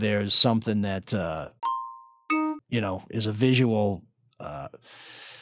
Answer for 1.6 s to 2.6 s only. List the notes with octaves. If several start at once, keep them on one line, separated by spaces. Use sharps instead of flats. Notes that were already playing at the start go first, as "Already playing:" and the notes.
A#5 C6
D#4 D#6 C#7 E7